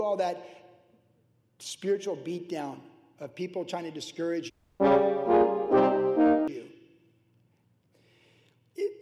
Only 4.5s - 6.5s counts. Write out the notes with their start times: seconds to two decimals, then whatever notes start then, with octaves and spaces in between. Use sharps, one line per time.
4.81 C#3 G3 C#4
5.26 G3 A#3 F4 G#4
5.71 C3 G3 C4 D#4 G4
6.17 A#3 D#4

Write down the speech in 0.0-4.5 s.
all that spiritual beatdown of people trying to discourage